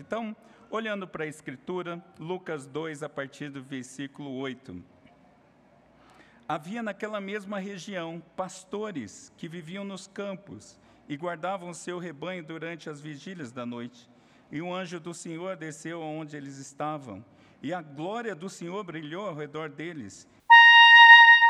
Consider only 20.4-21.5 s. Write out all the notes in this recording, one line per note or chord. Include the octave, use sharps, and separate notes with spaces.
A#5